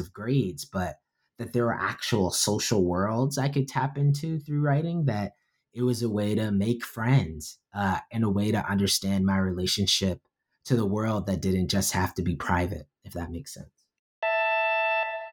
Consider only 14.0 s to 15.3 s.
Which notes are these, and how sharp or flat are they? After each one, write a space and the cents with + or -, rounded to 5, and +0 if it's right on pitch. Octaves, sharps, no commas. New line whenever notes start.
E5 +0 A5 +10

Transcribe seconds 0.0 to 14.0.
of grades, but that there were actual social worlds I could tap into through writing, that it was a way to make friends uh, and a way to understand my relationship to the world that didn't just have to be private, if that makes sense.